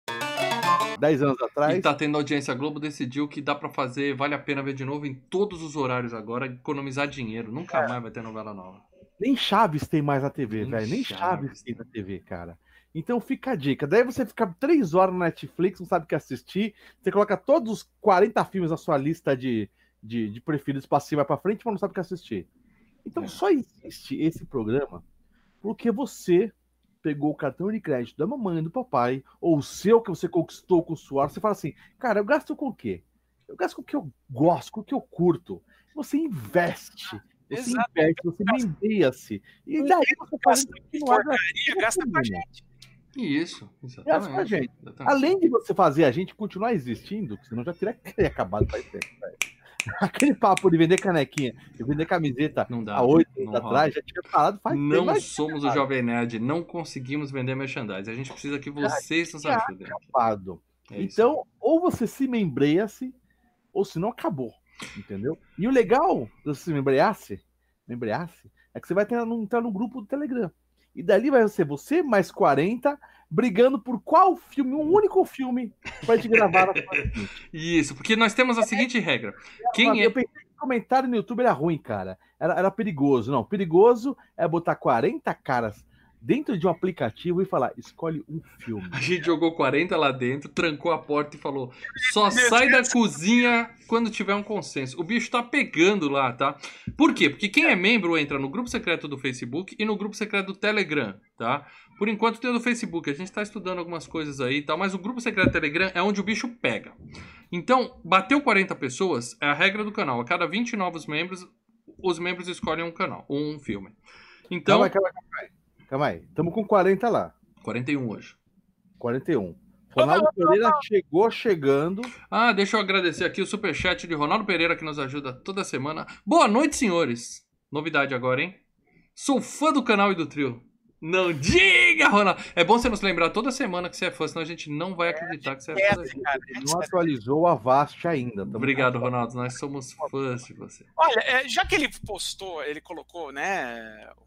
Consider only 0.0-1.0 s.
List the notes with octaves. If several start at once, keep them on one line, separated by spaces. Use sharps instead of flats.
A#2
D4
F#4 E5 F5
A#3
F3 F4 C5 D5
A3 D4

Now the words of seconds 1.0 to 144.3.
10 anos atrás. E tá tendo audiência. A Globo decidiu que dá para fazer, vale a pena ver de novo em todos os horários agora, economizar dinheiro. Nunca é. mais vai ter novela nova. Nem Chaves tem mais na TV, velho. Nem Chaves. Tem na TV, cara. Então fica a dica. Daí você fica três horas no Netflix, não sabe o que assistir. Você coloca todos os 40 filmes na sua lista de, de, de preferidos para cima e para frente, mas não sabe o que assistir. Então é. só existe esse programa porque você pegou o cartão de crédito da mamãe, do papai, ou o seu que você conquistou com o suor, você fala assim, cara, eu gasto com o quê? Eu gasto com o que eu gosto, com o que eu curto. Você investe. Você Exato. investe, você mendeia-se. E daí você faz porcaria, gasta com a gente. Isso, exatamente. Gasta gente. Exatamente. Além de você fazer a gente continuar existindo, senão já teria acabado faz tempo, velho. Aquele papo de vender canequinha e vender camiseta não dá, há oito anos atrás já tinha falado faz Não somos o Jovem Nerd, não conseguimos vender merchandising. A gente precisa que vocês nos ajudem. É então, ou você se membreia-se, ou se não acabou. Entendeu? E o legal de você se membrear-se, membrear-se, é que você vai entrar no, entrar no grupo do Telegram. E dali vai ser você mais 40 brigando por qual filme, um único filme, pra gente gravar. Isso, porque nós temos a seguinte regra. Quem é... Eu pensei que o comentário no YouTube era ruim, cara. Era, era perigoso. Não, perigoso é botar 40 caras dentro de um aplicativo e falar, escolhe um filme. A gente jogou 40 lá dentro, trancou a porta e falou: só sai da cozinha quando tiver um consenso. O bicho tá pegando lá, tá? Por quê? Porque quem é membro entra no grupo secreto do Facebook e no grupo secreto do Telegram, tá? Por enquanto tem o do Facebook, a gente tá estudando algumas coisas aí e tal, mas o grupo secreto do Telegram é onde o bicho pega. Então, bateu 40 pessoas, é a regra do canal. A cada 20 novos membros, os membros escolhem um canal, um filme. Então. Calma calma calma. Calma aí. Estamos com 40 lá. 41 hoje. 41. Ronaldo Pereira chegou chegando. Ah, deixa eu agradecer aqui o superchat de Ronaldo Pereira que nos ajuda toda semana. Boa noite, senhores. Novidade agora, hein? Sou fã do canal e do trio. Não diga, Ronaldo. É bom você nos lembrar toda semana que você é fã, senão a gente não vai acreditar que você é fã. Não atualizou a Avast ainda. Tamo Obrigado, Ronaldo. Nós somos fãs de você. Olha, é, já que ele postou, ele colocou, né,